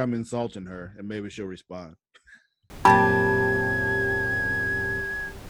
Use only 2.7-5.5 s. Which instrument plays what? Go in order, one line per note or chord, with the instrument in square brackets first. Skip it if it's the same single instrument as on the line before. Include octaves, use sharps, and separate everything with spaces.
[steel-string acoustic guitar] F#2 A#2 C4 [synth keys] G4 A5 [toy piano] B5 [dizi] G#6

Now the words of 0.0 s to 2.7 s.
I'm insulting her, and maybe she'll respond.